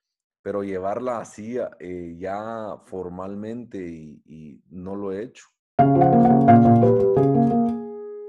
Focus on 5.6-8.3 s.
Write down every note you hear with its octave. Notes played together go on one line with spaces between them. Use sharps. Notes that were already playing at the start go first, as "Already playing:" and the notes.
C#3 F5
F3
F#5
A#3
F#5
C#3
A#2 F5
A#2
G3 B4
G3
C#3 G#4
A#3
A#3